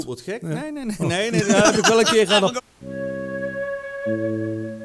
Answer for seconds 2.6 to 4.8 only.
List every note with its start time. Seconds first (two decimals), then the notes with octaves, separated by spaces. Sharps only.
2.81 C2 C#5
4.07 A2